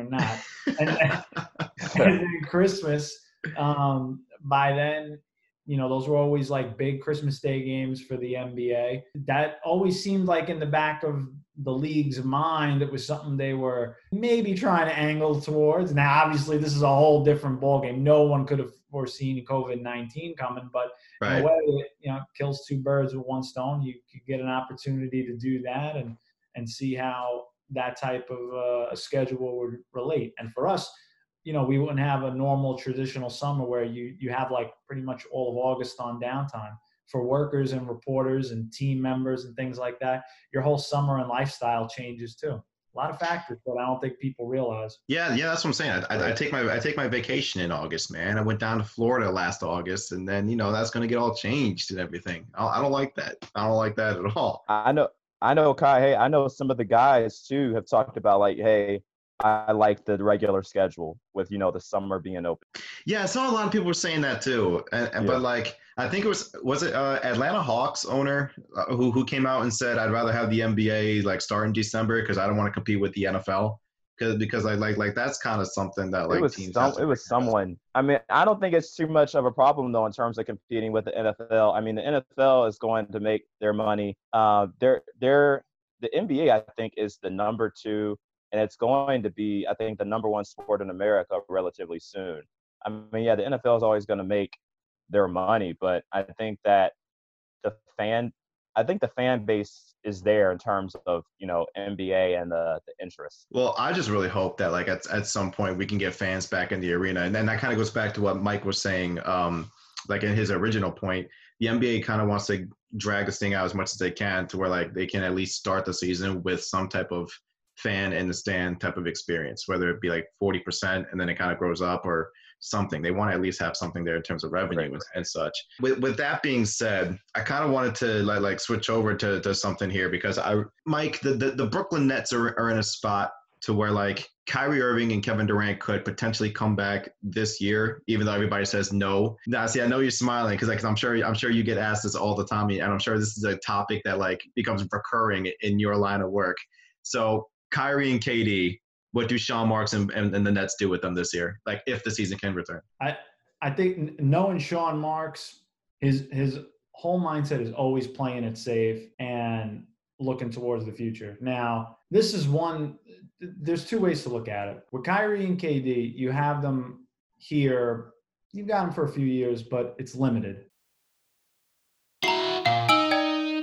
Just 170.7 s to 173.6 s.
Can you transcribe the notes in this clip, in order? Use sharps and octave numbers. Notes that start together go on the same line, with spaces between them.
E4 F#4 A#5 C7
A#2 F5
D#4 G#5 E6 F#7
D5 G5 G#6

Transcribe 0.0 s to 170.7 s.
not, and then, and then Christmas. Um, by then, you know, those were always like big Christmas Day games for the NBA. That always seemed like in the back of the league's mind, it was something they were maybe trying to angle towards. Now, obviously, this is a whole different ballgame. No one could have foreseen COVID nineteen coming, but right. in a way, it you know kills two birds with one stone. You could get an opportunity to do that and and see how that type of uh, a schedule would relate. And for us, you know, we wouldn't have a normal traditional summer where you you have like pretty much all of August on downtime for workers and reporters and team members and things like that. Your whole summer and lifestyle changes too. A lot of factors that I don't think people realize. Yeah, yeah, that's what I'm saying. I, I, I, take my I take my vacation in August, man. I went down to Florida last August, and then you know that's going to get all changed and everything. I, I don't like that. I don't like that at all. I know, I know, Ky. Hey, I know some of the guys too have talked about like, hey, I like the regular schedule with you know the summer being open. Yeah, I saw a lot of people were saying that too, and, and yeah. but like I think it was was it uh, Atlanta Hawks owner uh, who who came out and said I'd rather have the NBA like start in December because I don't want to compete with the NFL because because I like like that's kind of something that like it was some, it was someone. I mean, I don't think it's too much of a problem though in terms of competing with the NFL. I mean, the NFL is going to make their money. Uh, they're they're the NBA I think is the number two and it's going to be, I think, the number one sport in America relatively soon. I mean, yeah, the NFL is always going to make their money, but I think that the fan, I think the fan base is there in terms of you know NBA and the, the interest. Well, I just really hope that like at at some point we can get fans back in the arena, and then that kind of goes back to what Mike was saying. Um, like in his original point, the NBA kind of wants to drag this thing out as much as they can to where like they can at least start the season with some type of fan in the stand type of experience, whether it be like 40% and then it kind of grows up or something. They want to at least have something there in terms of revenue right. and, and, such. With, with that being said, I kind of wanted to like, like switch over to, to something here because I, Mike, the, the, the Brooklyn Nets are, are in a spot to where like Kyrie Irving and Kevin Durant could potentially come back this year, even though everybody says no. Now, see, I know you're smiling because like, I'm sure I'm sure you get asked this all the time, and I'm sure this is a topic that like becomes recurring in your line of work. So Kyrie and KD, what do Sean Marks and, and, and, the Nets do with them this year? Like if the season can return. I I think knowing Sean Marks, his his whole mindset is always playing it safe and looking towards the future. Now, this is one there's two ways to look at it. With Kyrie and KD, you have them here. You've got them for a few years, but it's limited.